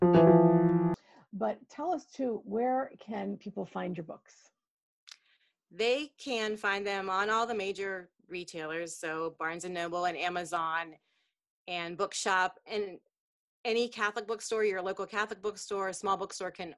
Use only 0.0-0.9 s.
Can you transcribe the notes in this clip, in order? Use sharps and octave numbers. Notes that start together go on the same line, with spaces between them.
F3
E3
F3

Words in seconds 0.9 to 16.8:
But tell us too, where can people find your books? they can find them on all the major retailers so barnes and noble and amazon and bookshop and any catholic bookstore your local catholic bookstore small bookstore can